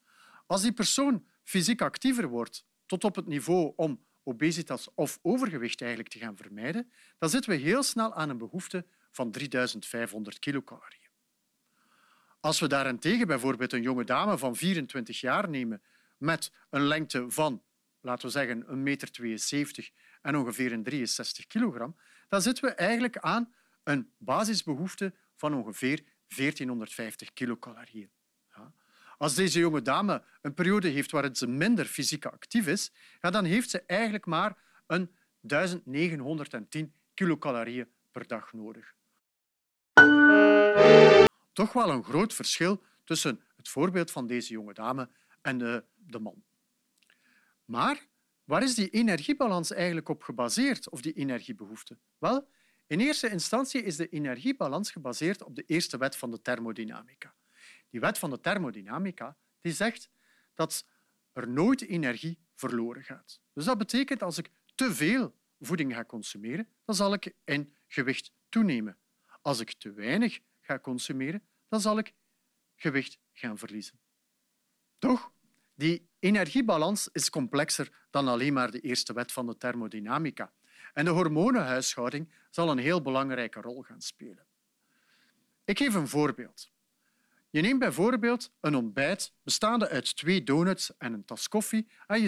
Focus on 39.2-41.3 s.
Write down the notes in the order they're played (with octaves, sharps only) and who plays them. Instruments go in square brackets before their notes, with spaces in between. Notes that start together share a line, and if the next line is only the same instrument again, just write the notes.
[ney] D4 [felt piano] F#6
[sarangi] G#3
[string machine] D#2 G4 A4 [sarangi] G#3 [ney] B4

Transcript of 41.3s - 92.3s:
Toch wel een groot verschil tussen het voorbeeld van deze jonge dame en de, de man. Maar waar is die energiebalans eigenlijk op gebaseerd, of die energiebehoefte? Wel, in eerste instantie is de energiebalans gebaseerd op de eerste wet van de thermodynamica. Die wet van de thermodynamica die zegt dat er nooit energie verloren gaat. Dus dat betekent als ik te veel voeding ga consumeren, dan zal ik in gewicht toenemen. Als ik te weinig ga consumeren, dan zal ik gewicht gaan verliezen. Toch? Die energiebalans is complexer dan alleen maar de eerste wet van de thermodynamica. En de hormonenhuishouding zal een heel belangrijke rol gaan spelen. Ik geef een voorbeeld. Je neemt bijvoorbeeld een ontbijt bestaande uit twee donuts en een tas koffie en je